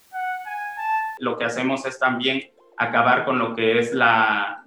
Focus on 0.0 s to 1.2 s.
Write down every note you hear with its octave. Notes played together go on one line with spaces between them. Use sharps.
F#5
G#5
A5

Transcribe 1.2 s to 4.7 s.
lo que hacemos es también acabar con lo que es la,